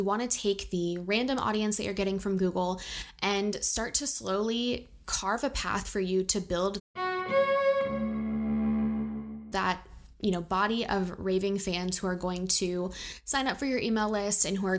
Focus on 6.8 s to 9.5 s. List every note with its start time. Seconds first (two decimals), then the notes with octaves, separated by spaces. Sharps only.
6.97 F#4
7.29 C#5
7.85 D2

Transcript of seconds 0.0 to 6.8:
want to take the random audience that you're getting from Google and start to slowly carve a path for you to build